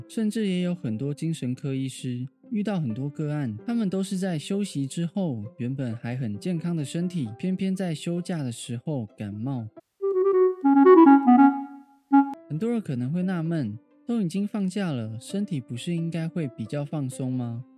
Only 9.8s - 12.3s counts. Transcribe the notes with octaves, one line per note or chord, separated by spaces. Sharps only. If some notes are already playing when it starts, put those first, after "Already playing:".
G4
F#4
G4
F#4
C#4
C#4
F#4
E4
C#4
B3
C#4
C#4